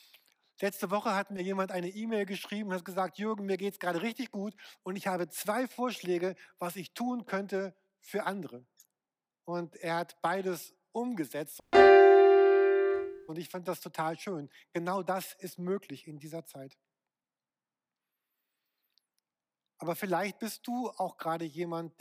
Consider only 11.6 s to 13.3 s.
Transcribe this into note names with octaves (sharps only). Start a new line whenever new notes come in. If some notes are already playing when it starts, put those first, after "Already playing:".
F4 G4 D5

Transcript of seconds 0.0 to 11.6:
Letzte Woche hat mir jemand eine E-Mail geschrieben und hat gesagt, Jürgen, mir geht es gerade richtig gut und ich habe zwei Vorschläge, was ich tun könnte für andere. Und er hat beides umgesetzt